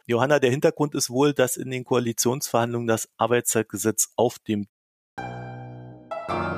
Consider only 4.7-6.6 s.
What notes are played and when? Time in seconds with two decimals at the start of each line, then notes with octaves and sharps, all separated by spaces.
5.18 B1 G5
6.11 E5
6.29 F#2 A#2 D#3 F4 D6 E6